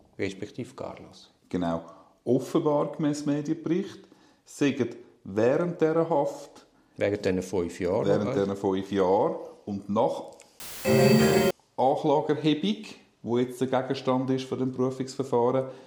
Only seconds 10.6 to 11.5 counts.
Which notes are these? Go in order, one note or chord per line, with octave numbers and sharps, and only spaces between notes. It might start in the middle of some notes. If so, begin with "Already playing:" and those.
C2 A2 G3 C4
D2 F3 G3 G#3
F2 D#3 F4 G4 D5 G#5
F#3 F4